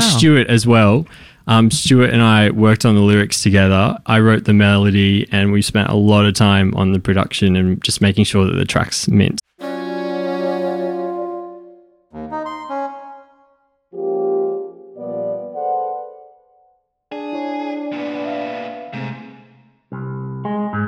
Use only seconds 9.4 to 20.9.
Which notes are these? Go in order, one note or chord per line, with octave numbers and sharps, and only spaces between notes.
F#3 C#4 F4 D5
D#2
D#4
C6
C#4
F3 G#3 A#3 C#4 F4 G4
A#2 F3 G3 B3 D5
G#4 A4 B4 C5 D5 F#5
D4 G#4
E4 C#5
A#2 B3
E5 F5
G#2 C3 A3 C4
C2
G#3
G#2